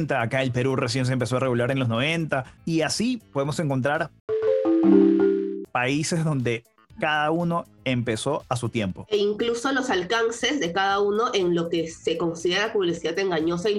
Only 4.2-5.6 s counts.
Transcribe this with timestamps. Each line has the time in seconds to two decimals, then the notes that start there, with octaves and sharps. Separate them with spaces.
4.29 A4
4.42 A4
4.47 C5
4.65 E4
4.83 G3 D4 E4
4.92 G4
5.01 E4
5.20 G4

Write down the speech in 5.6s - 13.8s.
países donde cada uno empezó a su tiempo. E incluso los alcances de cada uno en lo que se considera publicidad engañosa y